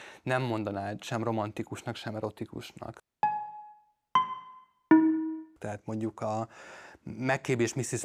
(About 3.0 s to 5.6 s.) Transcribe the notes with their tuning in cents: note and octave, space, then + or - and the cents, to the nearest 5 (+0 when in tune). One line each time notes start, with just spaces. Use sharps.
G#5 +25
C6 -35
D#4 +40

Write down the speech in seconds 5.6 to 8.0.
Tehát mondjuk a McCabe és Mrs.